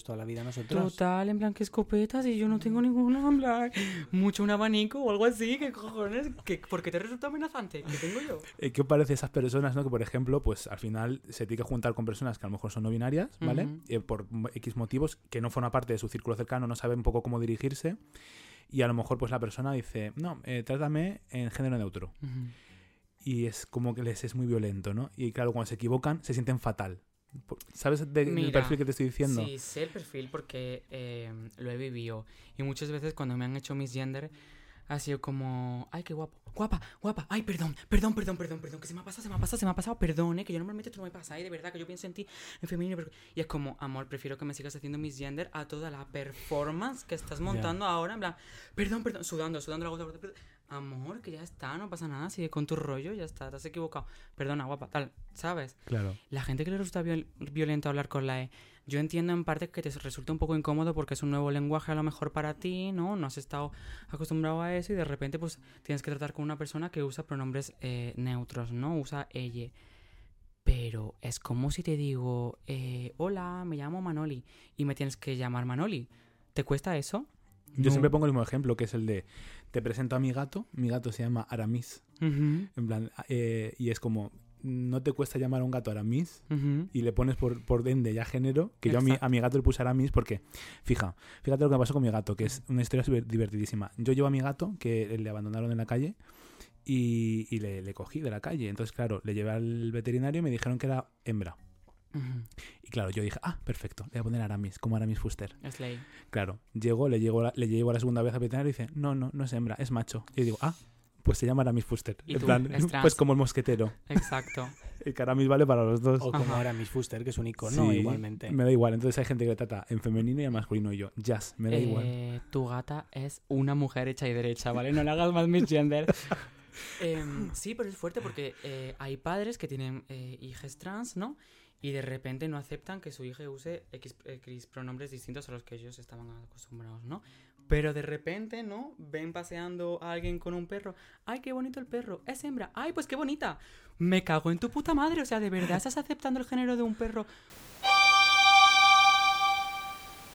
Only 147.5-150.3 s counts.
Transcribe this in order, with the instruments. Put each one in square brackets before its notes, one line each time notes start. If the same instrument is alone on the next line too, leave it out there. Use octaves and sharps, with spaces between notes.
[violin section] G5 D6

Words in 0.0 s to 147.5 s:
toda la vida nosotros. Total, en plan, que escopetas y yo no tengo ninguna, en plan, mucho un abanico o algo así. ¿Qué cojones? ¿Qué, ¿Por qué te resulta amenazante? ¿Qué tengo yo? Eh, ¿Qué os parece esas personas, no? Que por ejemplo, pues al final se tiene que juntar con personas que a lo mejor son no binarias, ¿vale? Ujú. Eh, por X motivos, que no forman parte de su círculo cercano, no sabe un poco cómo dirigirse. Y a lo mejor pues la persona dice, no, eh, trátame en género neutro. Y es como que les es muy violento, ¿no? Y claro, cuando se equivocan, se sienten fatal. ¿Sabes de- del perfil que te estoy diciendo? Sí, sé el perfil porque eh, lo he vivido. Y muchas veces cuando me han hecho mis gender ha sido como, ay, qué guapo. Guapa, guapa. Ay, perdón, perdón, perdón, perdón, perdón. Que se me ha pasado, se me ha pasado, se me ha pasado. Perdón, eh, que yo normalmente esto no me pasa. Ay, de verdad, que yo pienso en ti en femenino. pero- Y es como, amor, prefiero que me sigas haciendo mis gender a toda la performance que estás montando ahora. En plan, perdón, perdón, sudando, sudando la gota, perdón. Amor, que ya está, no pasa nada. Sigue con tu rollo, ya está, te has equivocado. Perdona, guapa, tal, ¿sabes? Claro. La gente que le resulta viol- violento hablar con la E, yo entiendo en parte que te resulta un poco incómodo porque es un nuevo lenguaje a lo mejor para ti, ¿no? No has estado acostumbrado a eso y de repente pues tienes que tratar con una persona que usa pronombres eh, neutros, ¿no? Usa ella. Pero es como si te digo, eh, hola, me llamo Manoli y me tienes que llamar Manoli. ¿Te cuesta eso? Yo No. siempre pongo el mismo ejemplo, que es el de, te presento a mi gato, mi gato se llama Aramis. En plan, eh, y es como, no te cuesta llamar a un gato Aramis y le pones por, por ende ya género, que yo a mi, a mi gato le puse Aramis porque, fija, fíjate lo que me pasó con mi gato, que es una historia súper divertidísima. Yo llevo a mi gato, que le abandonaron en la calle, y, y le, le cogí de la calle. Entonces, claro, le llevé al veterinario y me dijeron que era hembra. Y claro, yo dije, ah, perfecto, le voy a poner Aramis, como Aramis Fuster. Es ley. Claro, llego, le llevo, la- le llevo la segunda vez al veterinario y dice, no, no, no es hembra, es macho. Y yo digo, ah, pues se llama Aramis Fuster. ¿Y en tú? plan, Es pues como el mosquetero. Exacto. El que Aramis vale para los dos. O como Ajá. Miss Fuster, que es un icono Sí, igualmente. Me da igual. Entonces hay gente que le trata en femenino y en masculino y yo, jazz, me da igual. Eh, Tu gata es una mujer hecha y derecha, ¿vale? No le hagas más misgender. Em, sí, pero es fuerte porque eh, hay padres que tienen eh, hijas trans, ¿no? Y de repente no aceptan que su hija use X, X pronombres distintos a los que ellos estaban acostumbrados, ¿no? Pero de repente, ¿no? Ven paseando a alguien con un perro. ¡Ay, qué bonito el perro! Es hembra. ¡Ay, pues qué bonita! Me cago en tu puta madre. O sea, ¿de verdad estás aceptando el género de un perro